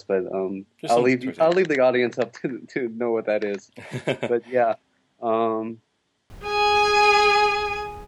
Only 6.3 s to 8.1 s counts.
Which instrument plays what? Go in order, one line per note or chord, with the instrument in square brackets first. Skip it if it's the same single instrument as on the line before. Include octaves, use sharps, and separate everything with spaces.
[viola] G#4 G#5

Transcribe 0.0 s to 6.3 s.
But um, I'll leave I'll leave the audience up to to know what that is. but yeah, um,